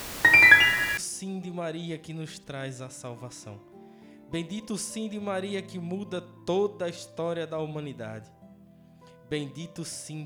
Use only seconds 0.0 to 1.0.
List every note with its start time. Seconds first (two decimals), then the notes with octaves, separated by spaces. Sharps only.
0.25 A#6
0.34 D7
0.43 B6
0.51 G#6
0.60 F7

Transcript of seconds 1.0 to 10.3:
sim de Maria que nos traz a salvação. Bendito sim de Maria que muda toda a história da humanidade. Bendito sim